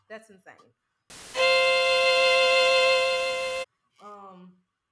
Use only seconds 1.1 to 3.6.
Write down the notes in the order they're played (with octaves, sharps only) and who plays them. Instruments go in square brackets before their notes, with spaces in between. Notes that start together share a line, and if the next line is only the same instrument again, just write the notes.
[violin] C5 F5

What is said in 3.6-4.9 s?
um